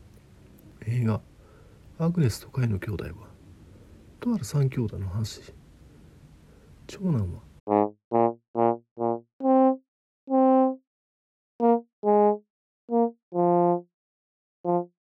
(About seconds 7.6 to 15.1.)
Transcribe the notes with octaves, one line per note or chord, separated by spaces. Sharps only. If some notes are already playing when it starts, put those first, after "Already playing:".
G#2
A#2
A#2
A#2
C4
C4
A#3
G#3
A#3
F3
F3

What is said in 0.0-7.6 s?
映画「アグネスと彼の兄弟」はとある三兄弟の話長男は